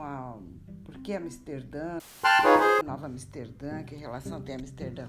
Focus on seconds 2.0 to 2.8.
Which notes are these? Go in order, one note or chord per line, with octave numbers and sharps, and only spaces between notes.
G5 A5 C6 F6 F#6
D#4 F4 G#4 B4 C#5
G#4 C5